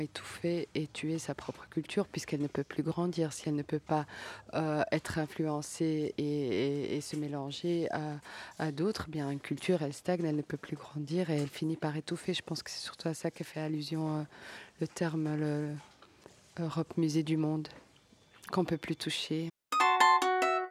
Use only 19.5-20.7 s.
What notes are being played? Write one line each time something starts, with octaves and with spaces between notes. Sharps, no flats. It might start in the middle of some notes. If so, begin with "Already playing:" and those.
D#6
F#4 A5 C6
A5 C6
F#4
E5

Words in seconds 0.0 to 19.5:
étouffer et tuer sa propre culture puisqu'elle ne peut plus grandir si elle ne peut pas euh, être influencée et, se mélanger à, d'autres bien une culture elle stagne elle ne peut plus grandir et elle finit par étouffer. Je pense que c'est surtout à ça que fait allusion euh, le terme Europe musée du monde. Qu'on peut plus toucher